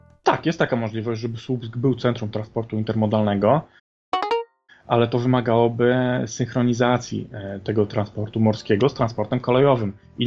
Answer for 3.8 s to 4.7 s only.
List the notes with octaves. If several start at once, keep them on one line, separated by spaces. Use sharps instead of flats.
F#4
G#4
A#4